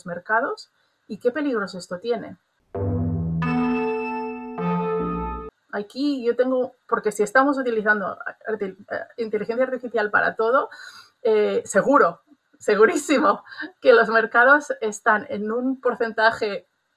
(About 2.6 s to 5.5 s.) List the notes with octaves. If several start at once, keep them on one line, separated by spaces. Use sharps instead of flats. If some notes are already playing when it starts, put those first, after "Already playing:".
E2 G2
B3 A4 E7
F3 A4 D#6
A#1